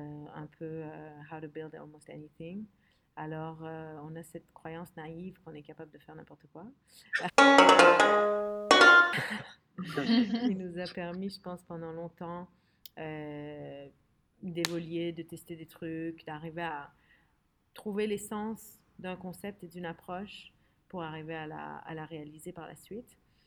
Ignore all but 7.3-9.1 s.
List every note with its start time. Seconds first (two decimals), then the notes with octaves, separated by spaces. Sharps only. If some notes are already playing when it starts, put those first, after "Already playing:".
7.38 C#4
7.58 F#3
7.69 F#3
7.79 F3
8.00 G#3
8.71 F#4
8.81 F4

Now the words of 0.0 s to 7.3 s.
un peu how to build almost anything. Alors, on a cette croyance naïve qu'on est capable de faire n'importe quoi.